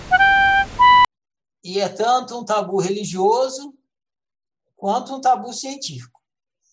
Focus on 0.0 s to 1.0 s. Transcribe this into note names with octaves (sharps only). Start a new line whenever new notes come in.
F#5
G5
B5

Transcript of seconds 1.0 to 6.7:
e é tanto um tabu religioso quanto um tabu científico.